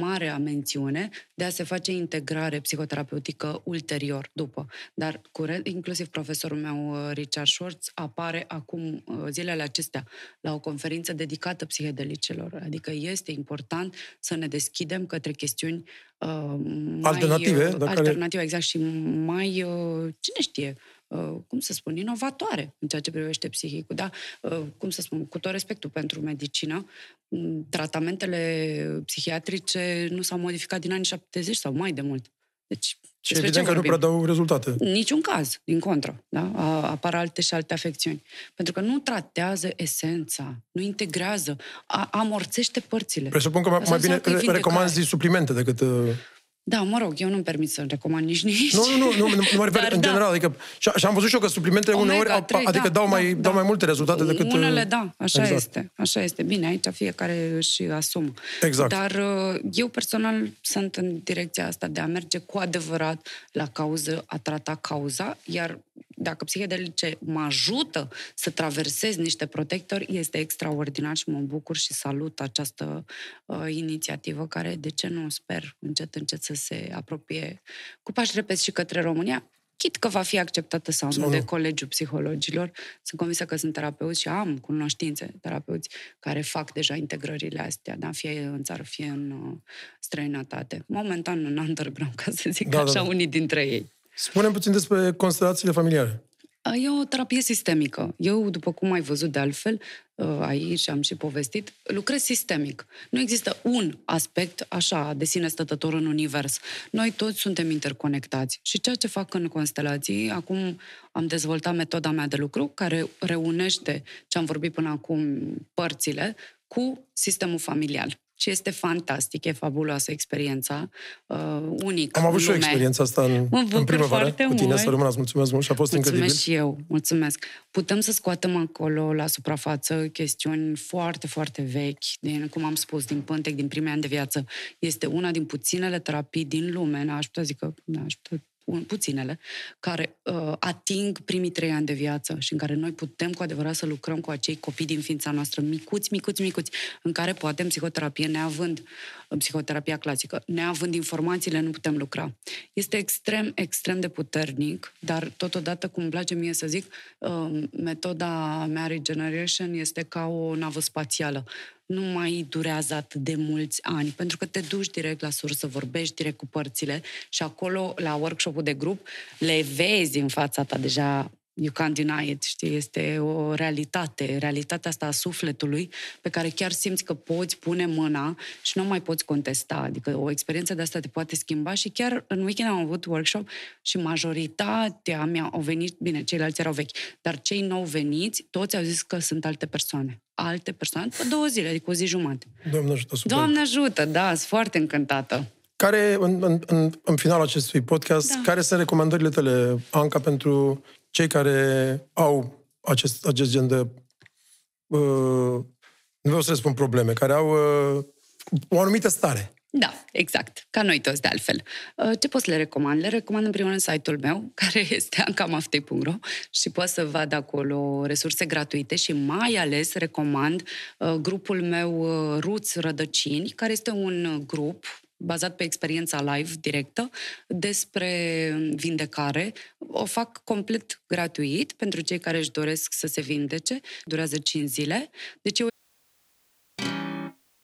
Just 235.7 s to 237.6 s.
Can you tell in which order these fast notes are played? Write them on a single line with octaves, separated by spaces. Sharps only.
G3 C#4 E3 D#4